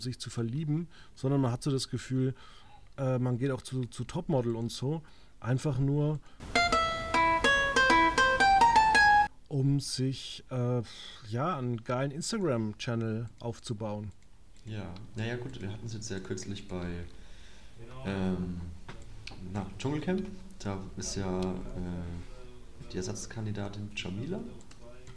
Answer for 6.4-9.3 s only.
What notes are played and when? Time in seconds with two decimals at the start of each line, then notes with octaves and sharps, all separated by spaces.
6.55 F5
6.72 E5
7.14 E4
7.44 C#5
7.76 C5
7.90 E4
8.18 C5
8.40 G5
8.61 A#5
8.76 A5
8.95 G#5